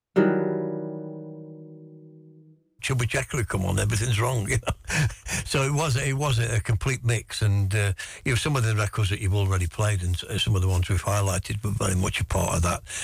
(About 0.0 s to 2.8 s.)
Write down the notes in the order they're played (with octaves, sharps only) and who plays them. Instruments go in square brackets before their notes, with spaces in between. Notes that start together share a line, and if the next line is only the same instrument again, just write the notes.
[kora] D#3 E3 F#3 G3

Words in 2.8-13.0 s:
Chubby Checker would come on everything's wrong you know so it was it was a complete mix and uh, you know some of the records that you've already played and some of the ones we've highlighted were very much a part of that